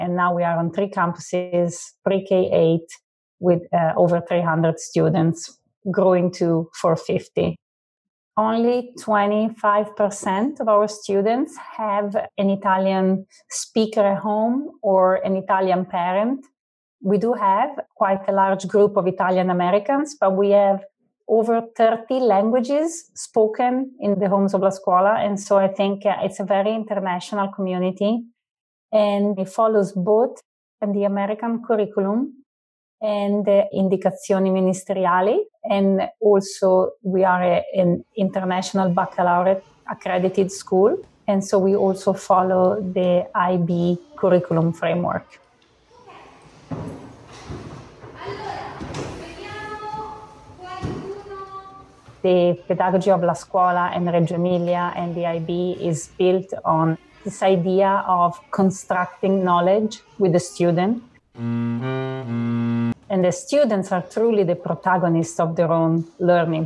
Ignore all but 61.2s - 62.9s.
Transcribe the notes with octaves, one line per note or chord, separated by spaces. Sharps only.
A#2
C3
A#2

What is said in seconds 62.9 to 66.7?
and the students are truly the protagonists of their own learning